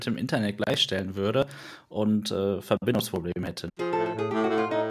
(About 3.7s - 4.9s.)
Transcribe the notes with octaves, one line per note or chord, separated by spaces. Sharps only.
F3 G#4
A4
A2
A4
A2
G#4
A2 G4
F#4
A2
F4
A2
D#4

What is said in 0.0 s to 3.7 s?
dem Internet gleichstellen würde und äh, Verbindungsprobleme hätte.